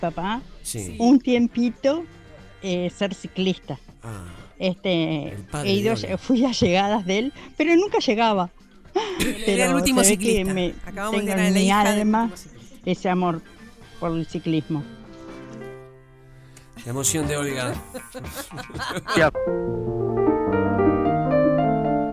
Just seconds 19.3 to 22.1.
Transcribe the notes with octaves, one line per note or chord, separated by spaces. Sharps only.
C5
F3 A#4
A#2
A4
A#2
G4
A#3 A4
G4
D#4 A4
G2
A#4
A#3
G4
D#4
D#3 F5
C4
D5
D#3
F5
A3
D4 F5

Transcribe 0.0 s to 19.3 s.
papá Sí. un tiempito eh, ser ciclista. Ah, Este, padre he ido, fui a llegadas de él, pero nunca llegaba. Era el último ciclista. me- Acabamos de en la mi alma ese amor por el ciclismo. la emoción de Olga. Ya,